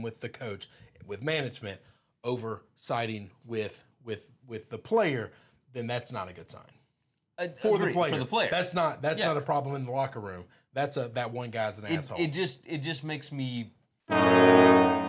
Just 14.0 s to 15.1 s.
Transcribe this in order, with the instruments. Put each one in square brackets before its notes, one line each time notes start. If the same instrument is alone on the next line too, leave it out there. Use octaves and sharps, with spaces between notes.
[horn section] F#2 A2 D#4